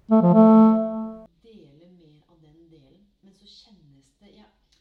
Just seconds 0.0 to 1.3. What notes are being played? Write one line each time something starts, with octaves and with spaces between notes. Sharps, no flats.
A3
F3
A3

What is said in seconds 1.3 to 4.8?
dele mer av den delen Men så kjennes det Jeg,